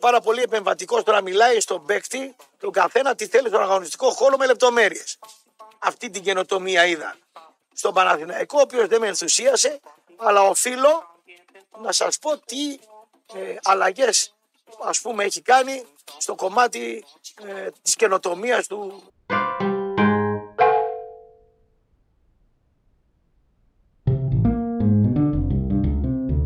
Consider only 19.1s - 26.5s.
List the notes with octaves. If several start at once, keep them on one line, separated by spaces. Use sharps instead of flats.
B4 C5 D5 F5
G3
G#2 G#3 G5
A4 B4 F5 F#5 G#5
C3
A1
A#3
G#2
B2
D3
F1
C2
G2
C#2
C3
D2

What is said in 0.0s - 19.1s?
πάρα πολύ επεμβατικός τώρα μιλάει στον παίκτη, τον καθένα τι θέλει στον αγωνιστικό χώρο με λεπτομέρειες. Αυτή την καινοτομία είδα στον Παναθηναϊκό, ο οποίος δεν με ενθουσίασε, αλλά οφείλω να σας πω τι ε, αλλαγές ας πούμε έχει κάνει στο κομμάτι ε, της καινοτομίας του,